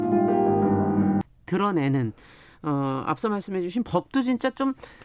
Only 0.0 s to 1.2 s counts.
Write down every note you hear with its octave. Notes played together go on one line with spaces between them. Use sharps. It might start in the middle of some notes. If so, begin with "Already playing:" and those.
Already playing: A#1 G#2 F4
G3 F4
A#3 G4
G#1
G2
G#1
G3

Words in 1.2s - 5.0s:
드러내는 어, 앞서 말씀해 주신 법도 진짜 좀